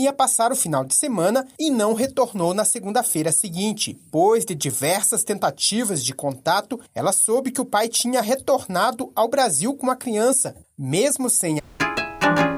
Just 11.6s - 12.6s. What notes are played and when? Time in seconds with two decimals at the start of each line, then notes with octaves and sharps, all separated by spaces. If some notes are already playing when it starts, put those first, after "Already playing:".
11.80 E4 F4 G#4
11.97 E5 G#5
12.21 E3 F3 G3 G#3 D4
12.36 G3 C#4 F4 G#4